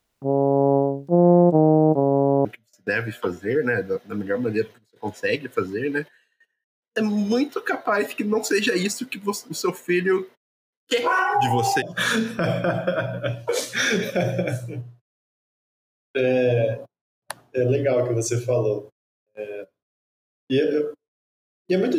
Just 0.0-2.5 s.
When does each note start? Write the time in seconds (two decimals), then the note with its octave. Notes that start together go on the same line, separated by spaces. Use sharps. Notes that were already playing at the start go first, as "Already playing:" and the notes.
0.24 C#3
1.10 F3
1.52 D#3
1.95 C#3